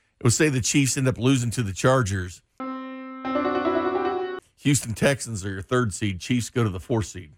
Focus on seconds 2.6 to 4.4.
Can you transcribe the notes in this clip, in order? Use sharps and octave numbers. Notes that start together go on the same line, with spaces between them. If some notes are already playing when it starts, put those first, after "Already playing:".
Already playing: C4
C4
D4
F#4
F#4
E4
E4
F#4
G4
F#4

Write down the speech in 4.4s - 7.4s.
Houston Texans are your third seed. Chiefs go to the fourth seed.